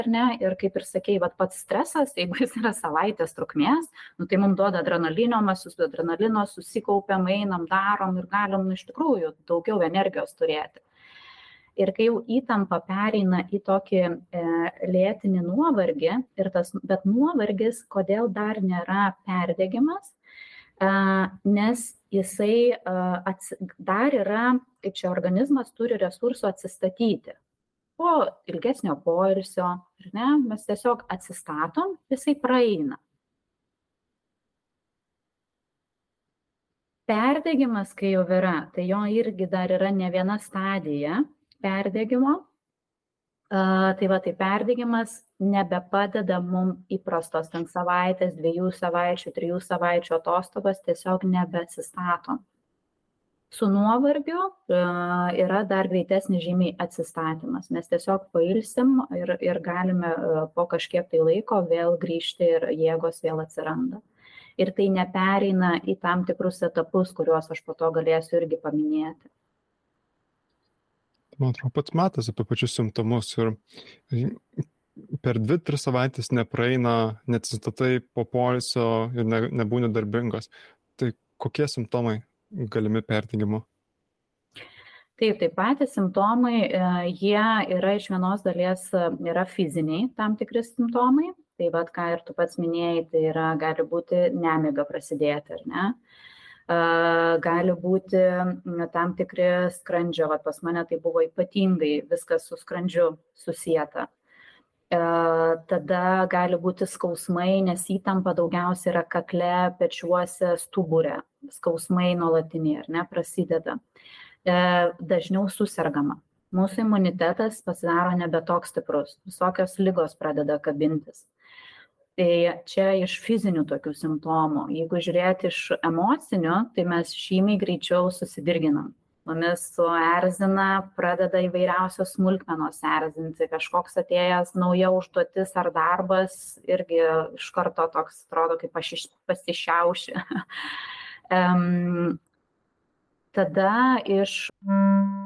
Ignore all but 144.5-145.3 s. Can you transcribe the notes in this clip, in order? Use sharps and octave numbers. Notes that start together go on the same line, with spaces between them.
G3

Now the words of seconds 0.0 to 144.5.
ar ne? Ir kaip ir sakei vat pats stresas jeigu jis yra savaitės trukmės nu tai mum duoda adrenalinio mes su adrenalino susikaupiam einam darom ir galim nu iš tikrųjų daugiau energijos turėti ir kai jau įtampa pereina į tokį e, lėtinį nuovargį tas bet nuovargis kodėl dar nėra perdegimas e, nes jisai ats, dar yra, kaip čia organizmas turi resursų atsistatyti. Po ilgesnio poilsio, ne, mes tiesiog atsistatom, jisai praeina. Perdegimas, kai jau yra, tai jo irgi dar yra ne viena stadija perdegimo, tai va tai perdegimas nebepadeda mum įprastos ten savaitės dviejų savaičių trijų savaičių atostogos tiesiog nebeatsistatom su nuovargiu yra dar greitesnis žymiai atsistatymas. Mes tiesiog pailsim ir ir galime po kažkiek tai laiko vėl grįžti ir jėgos vėl atsiranda. Ir tai nepereina į tam tikrus etapus kuriuos aš po to galėsiu irgi paminėti man atrodo, pats matas apie pačius simptomus ir per dvi, tris savaitės nepraeina, neatsistatai po polisio ir ne, nebūni darbingas. Tai kokie simptomai galimi perdygimo? Taip, taip patys simptomai, e, jie yra iš vienos dalies, e, yra fiziniai tam tikri simptomai, tai vad ką ir tu pats minėjai, tai yra gali būti nemiga prasidėti, ar ne? Uh, gali būti tam tikri skrandžio, va, pas mane tai buvo ypatingai viskas su skrandžiu susijęta. Tada gali būti skausmai, nes įtampa daugiausia yra kakle, pečiuose, stuburė. Skausmai nuolatiniai, ar ne, prasideda. Dažniau susirgama. Mūsų imunitetas pasidaro nebe toks stiprus. Visokios lygos pradeda kabintis tai čia iš fizinių tokių simptomų. Jeigu žiūrėti iš emocinių tai mes žymiai greičiau susidirginam. Mumis suerzina pradeda įvairiausios smulkmenos erzinti. Kažkoks atėjęs nauja užduotis ar darbas irgi iš karto toks atrodo kaip pasišiauši. Um, tada iš